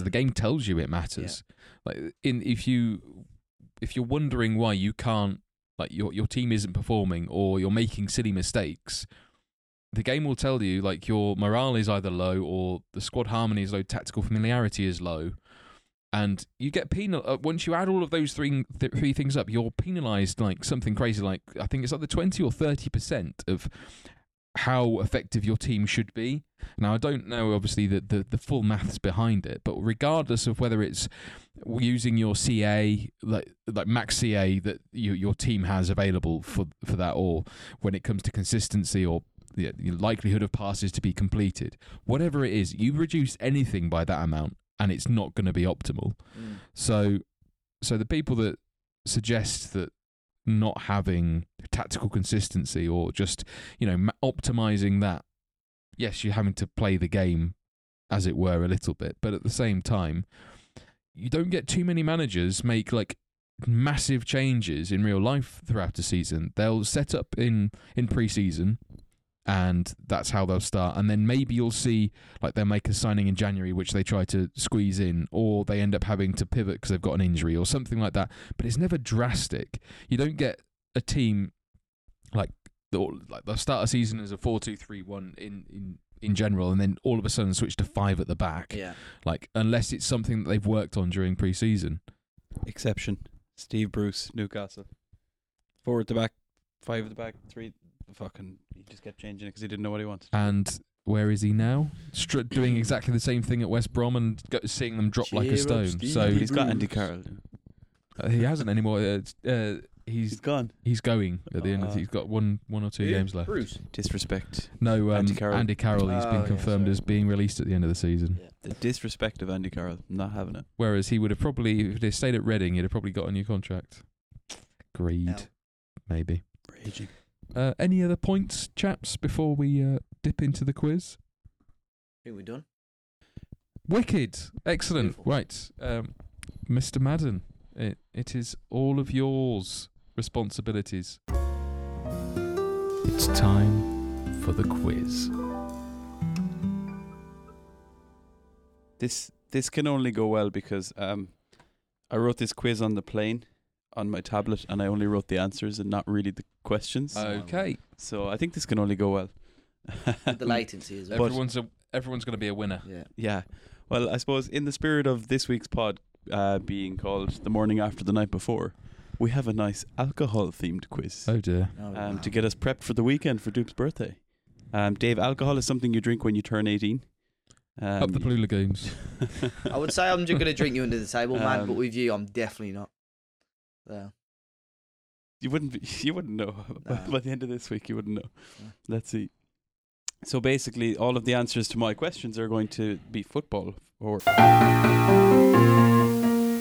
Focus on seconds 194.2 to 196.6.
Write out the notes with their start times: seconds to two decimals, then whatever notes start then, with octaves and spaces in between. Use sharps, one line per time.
194.27 F5
194.38 A#1 G5
194.61 A#1
194.84 A#1
195.08 G3
195.31 C4
195.53 A#2
195.77 A#3
196.00 A#3
196.23 A#3